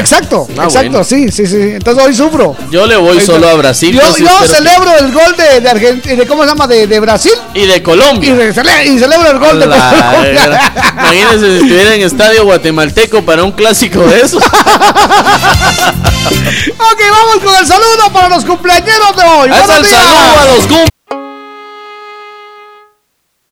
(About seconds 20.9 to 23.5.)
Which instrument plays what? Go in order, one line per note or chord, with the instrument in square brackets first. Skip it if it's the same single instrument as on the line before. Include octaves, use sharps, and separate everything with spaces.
[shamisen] C#4 [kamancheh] G#4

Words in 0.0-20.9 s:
Exacto, Ah, exacto, bueno. sí, sí, sí. Entonces hoy sufro. Yo le voy solo a Brasil. Yo, yo que- celebro el gol de, de Argentina, de, ¿cómo se llama? De, de Brasil. Y de Colombia. Y, de- cele- y celebro el gol de La Colombia. gran- Imagínense si estuviera en estadio guatemalteco para un clásico de eso. ok, vamos con el saludo para los cumpleañeros de hoy. Buenos el saludo a los